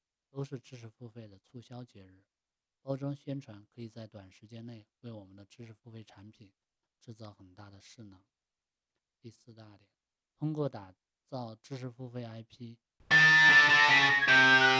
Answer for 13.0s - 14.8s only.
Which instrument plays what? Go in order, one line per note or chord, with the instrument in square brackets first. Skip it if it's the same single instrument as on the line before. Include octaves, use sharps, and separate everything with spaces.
[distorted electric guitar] D#3 [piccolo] A6
[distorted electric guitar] D3
D3
[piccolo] A#6
[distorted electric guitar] C#3 [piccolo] B6
[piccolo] A6
A#6
G#6
[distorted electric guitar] C3 [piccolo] G6
[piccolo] F#6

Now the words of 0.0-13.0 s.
都是知识付费的促销节日。包装宣传可以在短时间内为我们的知识付费产品。制造很大的势能。第四大点，通过打 造知识付费 IP